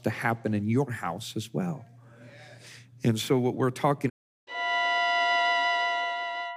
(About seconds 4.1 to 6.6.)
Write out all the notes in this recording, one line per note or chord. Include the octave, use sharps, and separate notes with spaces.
F5 B5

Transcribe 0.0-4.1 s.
to happen in your house as well. And so, what we're talking